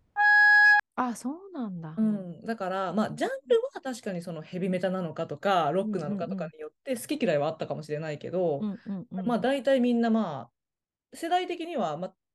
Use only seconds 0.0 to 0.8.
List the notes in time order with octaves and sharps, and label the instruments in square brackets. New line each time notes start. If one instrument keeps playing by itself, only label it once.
[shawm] G#5